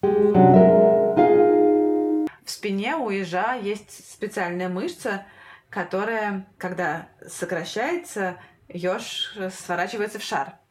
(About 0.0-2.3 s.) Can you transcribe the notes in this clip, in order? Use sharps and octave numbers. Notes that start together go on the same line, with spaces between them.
G#3 G4
C3 F#3 C#4 D4
G#3 A#4 E5
D#4 F4 G#4 F5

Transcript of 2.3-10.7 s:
в спине у ежа есть специальная мышца, которая, когда сокращается, еж сворачивается в шар.